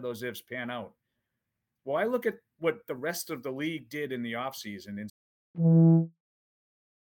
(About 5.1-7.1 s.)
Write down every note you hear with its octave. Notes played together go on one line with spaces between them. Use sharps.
E3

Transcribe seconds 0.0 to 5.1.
those ifs pan out. Well, I look at what the rest of the league did in the offseason and